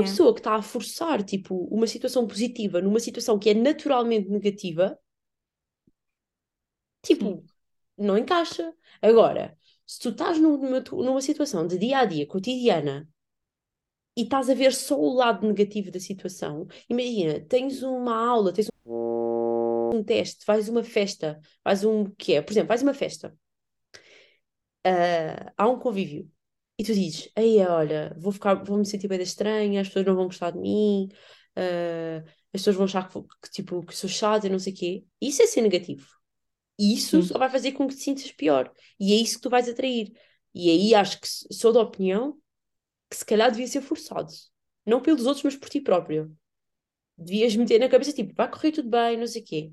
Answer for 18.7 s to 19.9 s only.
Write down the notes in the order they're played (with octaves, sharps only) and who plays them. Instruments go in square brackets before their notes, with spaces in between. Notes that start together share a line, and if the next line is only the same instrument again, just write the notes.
[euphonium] A#2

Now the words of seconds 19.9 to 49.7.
um teste, vais uma festa, vais um que é, por exemplo, vais uma festa, ah, há um convívio, e tu dizes, aí olha, vou ficar, vou me sentir bem estranha, as pessoas não vão gostar de mim, ah, as pessoas vão achar que, que, tipo, que sou chata e não sei o quê. Isso é ser negativo. E isso Sim. só vai fazer com que te sintas pior. E é isso que tu vais atrair. E aí acho que sou da opinião que se calhar devia ser forçado. Não pelos outros, mas por ti próprio. Devias meter na cabeça, tipo, vai correr tudo bem, não sei o quê.